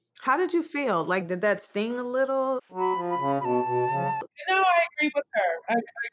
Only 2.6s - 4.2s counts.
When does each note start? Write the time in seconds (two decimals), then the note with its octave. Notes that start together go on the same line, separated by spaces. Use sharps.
2.72 F#3
2.79 B5
2.94 F3
3.10 B5
3.17 C#3
3.40 B2 A5 B5
3.64 B2
3.87 C#3
3.95 F3
4.03 F#3